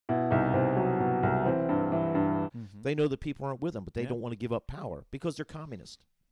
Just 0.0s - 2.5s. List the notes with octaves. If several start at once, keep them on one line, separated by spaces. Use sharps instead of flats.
B2 E4
C2 D#4
C2 C4
F#3
B2
C2
E3 C4
G2
E3
G2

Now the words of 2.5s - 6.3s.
Mhm. They know the people aren't with them, but they Yeah. don't want to give up power because they're communist.